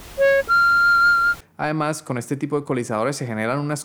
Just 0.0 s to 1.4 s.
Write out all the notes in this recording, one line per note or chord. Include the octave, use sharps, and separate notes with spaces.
C#5
F6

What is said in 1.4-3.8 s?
Además, con este tipo de ecualizadores se generan unas